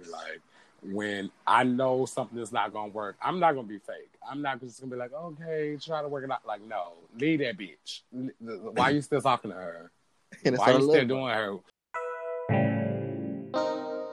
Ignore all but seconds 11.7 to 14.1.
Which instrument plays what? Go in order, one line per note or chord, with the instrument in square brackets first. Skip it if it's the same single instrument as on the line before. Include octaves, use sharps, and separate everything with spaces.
[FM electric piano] B4 E5
A2 C#3 F3 G3
C4 D#4 A#4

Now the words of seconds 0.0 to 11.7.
Yes. Like when I know something is not gonna work, I'm not gonna be fake. I'm not just gonna be like, okay, try to work it out. Like, no, leave that bitch. Why are you still talking to her? Why what you still doing her?